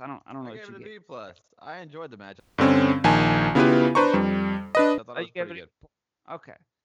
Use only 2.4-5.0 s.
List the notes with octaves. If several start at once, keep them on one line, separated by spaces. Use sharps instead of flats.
G2 D3 C4 C#4
A#1 D#3 G#5 A5
C#3 B3 E4 F4 G4 B4
D4 B4 C5 A#5 C#6
F2 G3
D4 B4 D#5